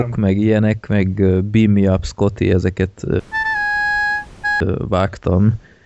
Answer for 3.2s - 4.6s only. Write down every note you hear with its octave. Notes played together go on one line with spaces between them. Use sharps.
A5
A5
G#5
G#5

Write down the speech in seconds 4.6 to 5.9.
vágtam